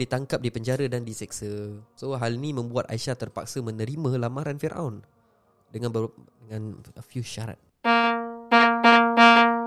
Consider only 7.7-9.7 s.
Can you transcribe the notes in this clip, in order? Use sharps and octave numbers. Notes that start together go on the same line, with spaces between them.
A#3
A#3
A#3
A#3